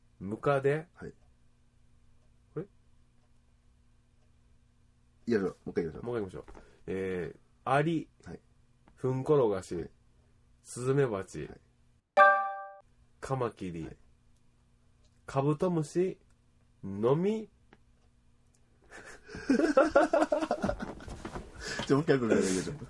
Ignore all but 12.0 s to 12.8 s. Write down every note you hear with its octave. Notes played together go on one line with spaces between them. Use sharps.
D5 G5 D6 G6